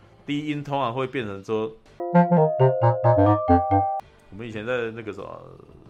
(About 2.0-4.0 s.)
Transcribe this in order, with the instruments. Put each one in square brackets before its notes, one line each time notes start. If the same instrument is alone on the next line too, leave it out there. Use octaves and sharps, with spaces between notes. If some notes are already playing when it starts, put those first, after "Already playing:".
Already playing: [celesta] F4 C5 F5
[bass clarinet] F3 [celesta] F5
[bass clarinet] F3
[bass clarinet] D#3 [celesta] D#5
[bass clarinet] C3 [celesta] C5
[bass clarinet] A#2 [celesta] C5
[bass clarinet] A#2 [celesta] D#5
[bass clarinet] G2
[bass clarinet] G#2 [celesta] D6
[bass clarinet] F2 [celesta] G5
[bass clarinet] G2 [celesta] G5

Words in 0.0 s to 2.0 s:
低音通常会变成说，